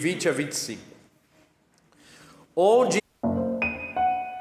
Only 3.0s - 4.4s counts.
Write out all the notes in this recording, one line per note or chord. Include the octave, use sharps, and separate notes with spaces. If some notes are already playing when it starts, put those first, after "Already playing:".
F#1
C5
D#7
F#5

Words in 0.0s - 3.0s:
20 a 25. Onde